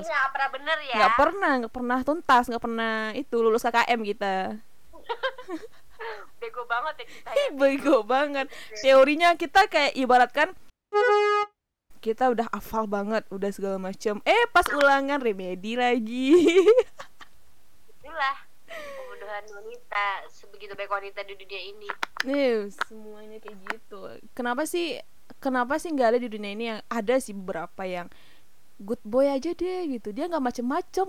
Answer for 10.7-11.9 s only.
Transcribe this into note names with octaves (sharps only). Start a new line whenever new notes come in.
G#4
B4
G#4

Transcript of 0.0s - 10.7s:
nggak pernah bener ya. nggak pernah nggak pernah tuntas nggak pernah itu lulus KKM kita Bego banget ya kita ya. Bego banget teorinya kita kayak ibaratkan